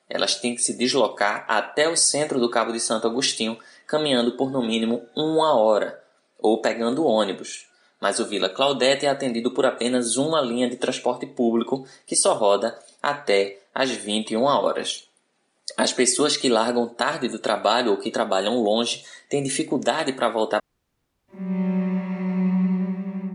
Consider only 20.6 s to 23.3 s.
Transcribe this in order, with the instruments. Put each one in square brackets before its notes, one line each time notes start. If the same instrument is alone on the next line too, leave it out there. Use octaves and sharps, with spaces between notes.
[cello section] F#3 G3